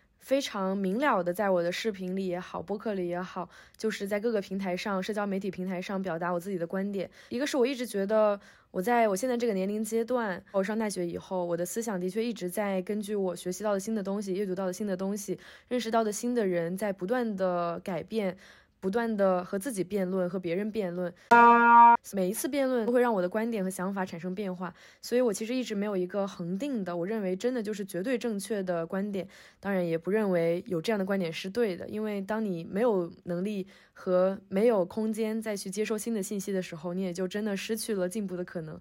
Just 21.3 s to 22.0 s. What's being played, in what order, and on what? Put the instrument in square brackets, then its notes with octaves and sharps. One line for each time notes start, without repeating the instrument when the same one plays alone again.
[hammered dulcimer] A#3